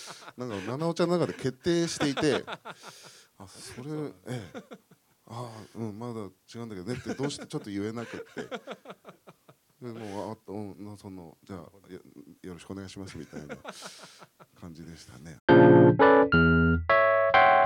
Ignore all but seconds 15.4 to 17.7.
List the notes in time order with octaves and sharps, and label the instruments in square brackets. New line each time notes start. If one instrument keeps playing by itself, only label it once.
[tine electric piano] A#2 C#3 F3 D4 G6
C#4 A4 B4 D5
E2 F6
C#5 E5
C#5 E5 F#5 G5 C6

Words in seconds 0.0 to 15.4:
なんか七尾ちゃんの中で決定していてあそれええ。ああうんまだ違うんだけどねってどうしてちょっと言えなくってでもうあうんそのじゃあよよろしくお願いしますみたいな感じでしたね。